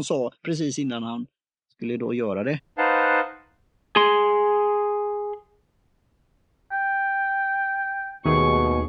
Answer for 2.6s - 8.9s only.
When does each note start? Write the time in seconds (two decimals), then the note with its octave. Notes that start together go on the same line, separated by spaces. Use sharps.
2.78 D#4 B4 C5 F5 F#5 A5
3.96 G#4 C6
6.71 G5
8.25 D#2 B2 A3 G#4 C#6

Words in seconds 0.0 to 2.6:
sa precis innan han skulle då göra det.